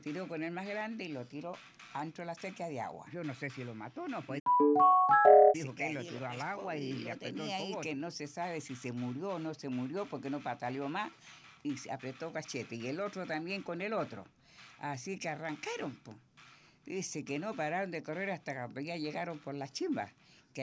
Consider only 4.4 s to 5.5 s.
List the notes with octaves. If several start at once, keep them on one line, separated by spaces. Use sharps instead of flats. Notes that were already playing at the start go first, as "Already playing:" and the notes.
B5
D4 A4
F#5 C#6
G#5 E6 G#6
G#4 D5 D#5 F5 F#5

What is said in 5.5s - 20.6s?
dijo que él lo tiró al agua y le lo tenía ahí que no se sabe si se murió o no se murió porque no pataleó más y se apretó cachete y el otro también con el otro. Así que arrancaron, po. Dice que no pararon de correr hasta cuando ya llegaron por las chimbas, que